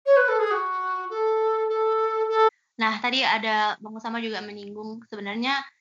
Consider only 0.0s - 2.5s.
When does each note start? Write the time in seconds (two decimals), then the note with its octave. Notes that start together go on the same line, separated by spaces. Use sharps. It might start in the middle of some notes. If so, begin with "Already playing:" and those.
0.05 C#5
0.16 B4
0.28 A4
0.39 G#4
0.51 F#4
1.10 A4
1.69 A4
2.29 A4